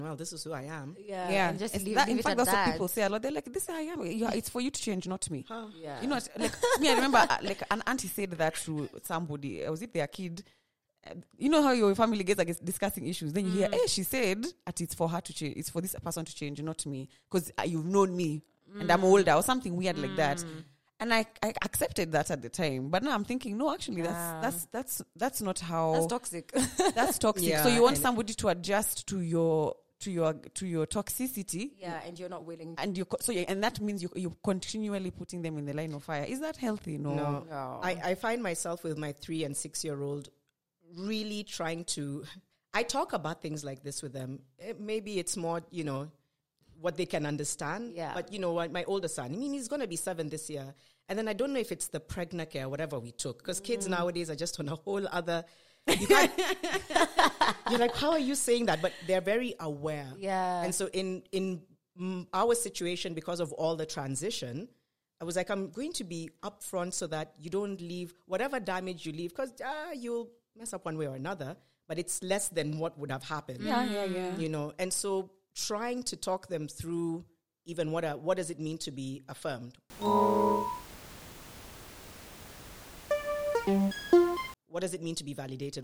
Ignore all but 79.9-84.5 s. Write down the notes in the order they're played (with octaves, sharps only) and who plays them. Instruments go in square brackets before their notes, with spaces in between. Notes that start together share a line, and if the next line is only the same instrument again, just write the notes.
[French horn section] A2 G#3 [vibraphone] A#5 B5
[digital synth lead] D5
A#4
G3
G#6
F4
C6